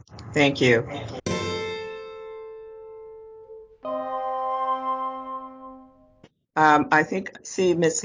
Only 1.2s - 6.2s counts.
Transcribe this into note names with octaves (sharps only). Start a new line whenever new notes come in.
A4 C5
C4 D#5 C6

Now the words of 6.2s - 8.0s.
Um, I think see Ms.